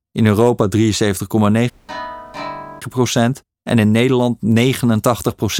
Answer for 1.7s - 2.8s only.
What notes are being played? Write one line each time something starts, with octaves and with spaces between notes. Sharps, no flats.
A3 B3 D#4
D3 G3 D#4 E4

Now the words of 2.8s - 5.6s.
en in Nederland 89%.